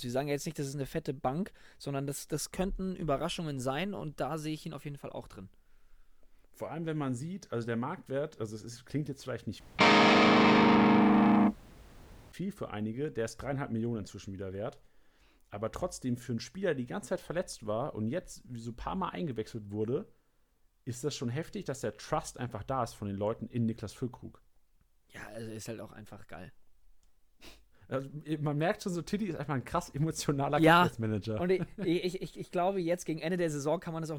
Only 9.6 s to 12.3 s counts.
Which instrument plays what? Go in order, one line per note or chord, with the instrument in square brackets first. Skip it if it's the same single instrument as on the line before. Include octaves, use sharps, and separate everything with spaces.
[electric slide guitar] G#3 A#3 C#4 D#4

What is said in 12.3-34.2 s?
viel für einige, der ist dreieinhalb Millionen inzwischen wieder wert aber trotzdem für einen Spieler, der die ganze Zeit verletzt war und jetzt so ein paar Mal eingewechselt wurde, ist das schon heftig, dass der Trust einfach da ist von den Leuten in Niklas Füllkrug. Ja, also ist halt auch einfach geil. Also, man merkt schon so, Tiddy ist einfach ein krass emotionaler Ja. Manager. Und ich, ich, ich, ich glaube, jetzt gegen Ende der Saison kann man das auch